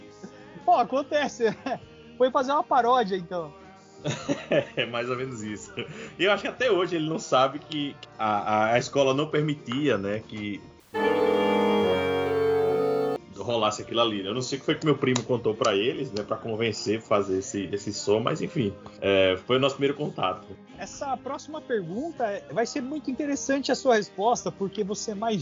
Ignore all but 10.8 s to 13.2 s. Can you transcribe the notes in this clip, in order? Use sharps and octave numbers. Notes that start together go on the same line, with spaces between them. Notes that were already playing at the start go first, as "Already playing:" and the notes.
G#2 E3 G#3 B3 D4 A4
A#4
A4
A#4
F#2 C#3 F#3
A4
C#3 F#3 B3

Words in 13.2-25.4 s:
rolasse aquilo ali. Eu não sei o que foi que meu primo contou para eles, né, para convencer fazer esse, esse som, mas enfim, é, foi o nosso primeiro contato. Essa próxima pergunta é, vai ser muito interessante a sua resposta, porque você é mais